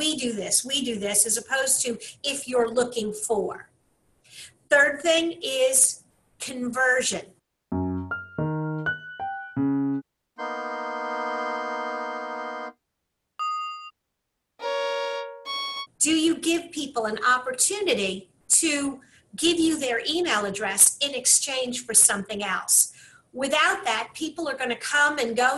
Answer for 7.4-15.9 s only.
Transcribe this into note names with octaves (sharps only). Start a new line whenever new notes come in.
F#2
F6
D#3
F#6
G5
C#3
A#3 B3 D#4 C6 G6
D#6
A#4 C#5
C#6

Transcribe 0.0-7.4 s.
We do this, we do this, as opposed to if you're looking for. Third thing is conversion?